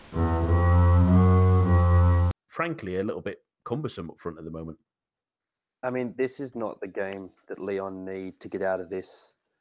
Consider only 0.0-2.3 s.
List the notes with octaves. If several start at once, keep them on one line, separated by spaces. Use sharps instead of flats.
E2
F2
F#2
F2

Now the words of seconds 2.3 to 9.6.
frankly, a little bit cumbersome up front at the moment. I mean, this is not the game that Lyon need to get out of this